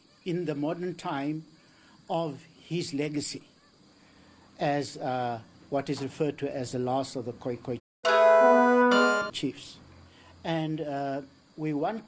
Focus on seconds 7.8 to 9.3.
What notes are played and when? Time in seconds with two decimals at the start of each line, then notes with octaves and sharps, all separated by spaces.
8.05 A3 G#4 B4
8.42 B3
8.91 G#3 D5 F6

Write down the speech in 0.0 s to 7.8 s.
in the modern time of his legacy as uh, what is referred to as the last of the Khoikhoi